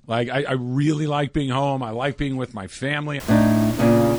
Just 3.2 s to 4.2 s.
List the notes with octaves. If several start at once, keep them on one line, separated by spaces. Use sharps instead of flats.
A2 D4 D#4
A#2 C#3 B3